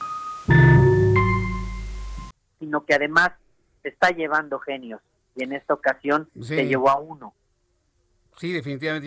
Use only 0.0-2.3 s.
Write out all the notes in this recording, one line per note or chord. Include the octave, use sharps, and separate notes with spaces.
D#6
C2 C3 D#3 F4 A#5 A6
G#2 F#3 F#4
G1 C6 C7